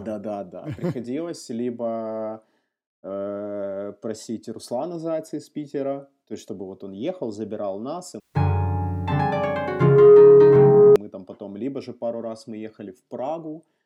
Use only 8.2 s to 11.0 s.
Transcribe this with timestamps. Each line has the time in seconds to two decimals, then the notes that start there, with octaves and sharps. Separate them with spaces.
8.35 F#2 D3 F3 G#5
9.07 D3 G3 C4 A5
9.19 G#5
9.32 D5
9.43 C#5
9.56 C5
9.67 F#4
9.79 C#3 F3 G#3 C#4 F4
9.98 F4
10.16 D#4
10.40 D#4
10.52 C#3 F#3 A3 C4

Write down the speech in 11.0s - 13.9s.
мы там потом, либо же пару раз мы ехали в Прагу,